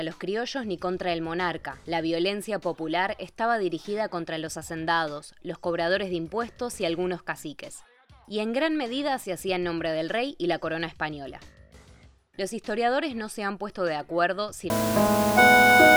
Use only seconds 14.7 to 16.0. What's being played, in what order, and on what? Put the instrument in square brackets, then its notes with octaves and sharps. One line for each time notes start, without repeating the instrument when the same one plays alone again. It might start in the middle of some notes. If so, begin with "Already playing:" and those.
Already playing: [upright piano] A2 B3 D#4
G#3
[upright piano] B3 [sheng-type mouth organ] F#5
[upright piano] D#4